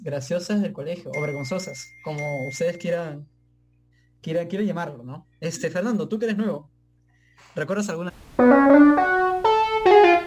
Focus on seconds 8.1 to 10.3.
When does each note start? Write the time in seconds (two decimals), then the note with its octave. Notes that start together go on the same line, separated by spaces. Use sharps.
8.39 B3
8.51 C#4
8.69 C#4
8.74 D4
8.97 F#4
9.44 A4
9.85 F#4
9.91 G#4
10.04 F4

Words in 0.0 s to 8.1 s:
graciosas del colegio o vergonzosas, como ustedes quieran, quieran, quieran llamarlo, ¿no? Este, Fernando, tú que eres nuevo, ¿recuerdas alguna